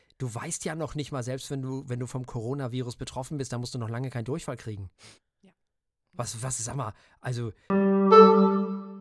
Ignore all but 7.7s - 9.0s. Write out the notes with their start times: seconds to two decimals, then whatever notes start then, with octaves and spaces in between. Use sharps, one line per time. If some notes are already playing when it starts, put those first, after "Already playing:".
Already playing: G3
8.12 A4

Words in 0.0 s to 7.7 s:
du weißt ja noch nicht mal, selbst wenn du, wenn du vom Coronavirus betroffen bist, dann musst du noch lange keinen Durchfall kriegen. Was, was, sag mal, also,